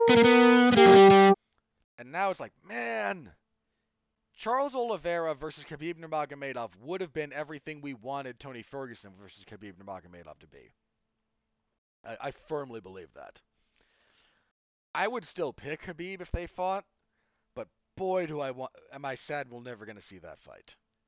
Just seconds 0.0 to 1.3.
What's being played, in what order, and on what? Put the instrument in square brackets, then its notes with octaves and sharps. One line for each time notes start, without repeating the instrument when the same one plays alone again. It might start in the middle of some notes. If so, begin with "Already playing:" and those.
Already playing: [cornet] A#4
[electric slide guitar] B3
A#3
B3
B3
[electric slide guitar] A#3 [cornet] G4
[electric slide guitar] F#3
G3
G3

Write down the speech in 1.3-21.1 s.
And now it's like, man, Charles Oliveira versus Khabib Nurmagomedov would have been everything we wanted Tony Ferguson versus Khabib Nurmagomedov to be. I, I firmly believe that. I would still pick Khabib if they fought, but boy, do I want. Am I sad we're never going to see that fight?